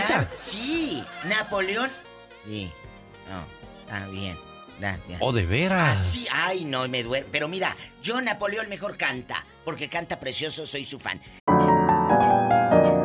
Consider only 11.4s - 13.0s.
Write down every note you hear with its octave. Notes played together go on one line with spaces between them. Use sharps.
F2 D3 F#3 A3 B5
A#5
A5
A#2 G3 B3 G#5
G#5
G5
F5
F2 D3 F#3 A#3 D4 D#5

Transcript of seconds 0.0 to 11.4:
hablar, sí. Napoleón. Sí. No, está bien. Gracias. Oh, de veras. Así, ay, no, me duele. Pero mira, yo Napoleón mejor canta, porque canta precioso, soy su fan.